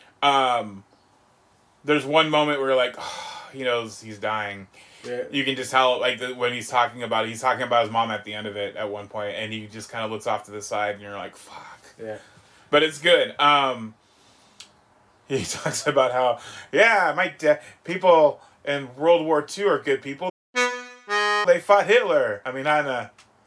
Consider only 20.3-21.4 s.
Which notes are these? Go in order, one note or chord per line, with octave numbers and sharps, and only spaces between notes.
B3
G#3